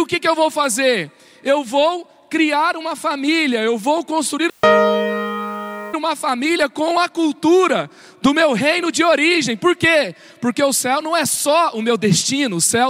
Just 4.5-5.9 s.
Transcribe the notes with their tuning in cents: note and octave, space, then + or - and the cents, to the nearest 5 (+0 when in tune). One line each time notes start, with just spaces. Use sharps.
G#3 +0 A#4 +0 D#5 +0